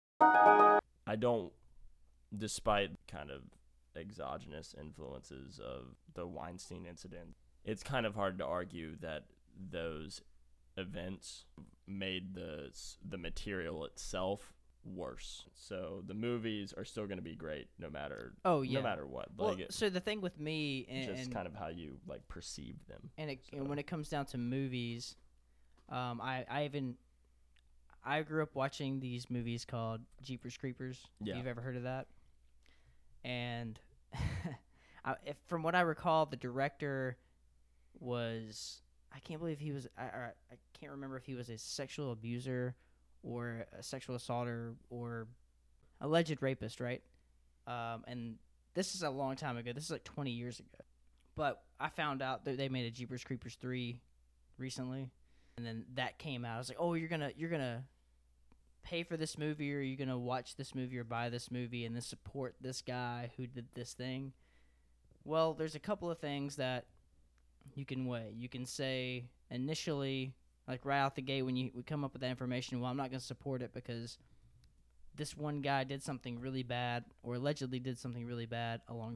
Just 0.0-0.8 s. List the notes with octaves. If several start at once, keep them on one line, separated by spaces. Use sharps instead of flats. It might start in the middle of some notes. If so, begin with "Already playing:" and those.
D#4 F#5
G#5
G#3 F#5
D#5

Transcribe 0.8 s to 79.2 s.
I don't, despite kind of exogenous influences of the Weinstein incident, it's kind of hard to argue that those events made the the material itself worse. So the movies are still going to be great no matter Oh yeah. no matter what. well, Like it, so the thing with me and, just and kind of how you like perceive them. and, it, and when it comes down to movies, um, I I even I grew up watching these movies called Jeepers Creepers. Yeah. If you've ever heard of that? And I, if, from what I recall, the director was I can't believe he was I, I I can't remember if he was a sexual abuser or a sexual assaulter or alleged rapist, right? Um, and this is a long time ago. This is like 20 years ago. But I found out that they made a Jeepers Creepers 3 recently. And then that came out. I was like, "Oh, you're to you're to pay for this movie or you're to watch this movie or buy this movie and then support this guy who did this thing." Well, there's a couple of things that you can weigh. You can say initially like right out the gate when you we come up with that information, well, I'm not to support it because this one guy did something really bad or allegedly did something really bad a long